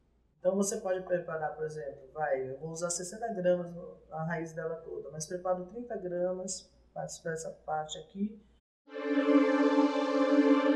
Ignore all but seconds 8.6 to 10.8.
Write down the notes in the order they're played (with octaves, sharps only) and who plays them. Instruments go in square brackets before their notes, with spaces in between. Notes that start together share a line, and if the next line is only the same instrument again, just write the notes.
[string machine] C#4 D4 A4 C5 D5